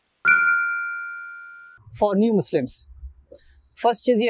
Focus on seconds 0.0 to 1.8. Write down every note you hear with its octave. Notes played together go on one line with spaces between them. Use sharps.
F6 F#6 D7